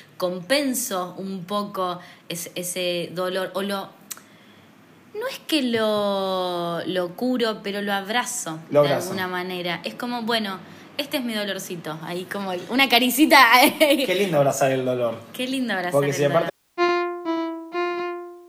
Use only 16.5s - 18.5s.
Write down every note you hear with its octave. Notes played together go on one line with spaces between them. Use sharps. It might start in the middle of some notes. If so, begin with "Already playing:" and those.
F4
E4
F4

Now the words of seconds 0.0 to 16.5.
compenso un poco ese, ese dolor o lo no es que lo, lo curo, pero lo abrazo Lo de alguna manera. Es como, bueno, este es mi dolorcito. Ahí como una caricita. Qué lindo abrazar el dolor. Qué lindo abrazar Porque el si aparte